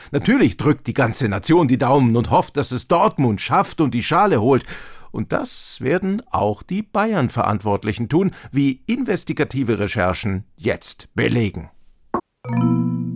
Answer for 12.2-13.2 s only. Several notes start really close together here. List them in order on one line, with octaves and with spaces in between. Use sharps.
B2 A#3 F3 B3 E4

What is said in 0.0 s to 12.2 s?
Natürlich drückt die ganze Nation die Daumen und hofft, dass es Dortmund schafft und die Schale holt. Und das werden auch die Bayern-Verantwortlichen tun, wie investigative Recherchen jetzt belegen.